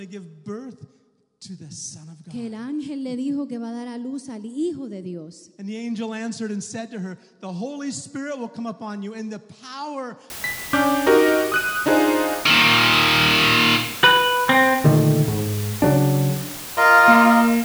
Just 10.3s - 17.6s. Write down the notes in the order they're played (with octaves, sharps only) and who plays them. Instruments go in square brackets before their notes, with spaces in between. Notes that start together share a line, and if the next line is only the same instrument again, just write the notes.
[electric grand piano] B6
C#4 D4 D6 G6
D#4 F#4 G4 A#4 D#5
D#6 F#6 D#7
D4 D#4 F4 G#4 C5
[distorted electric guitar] A#2 D#3
[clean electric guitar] B4
C4
[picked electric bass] A#2 D3 D#3 A3
G#2
C#3 F#3 D4
[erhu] F4 [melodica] A#4 D#5
[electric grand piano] A#3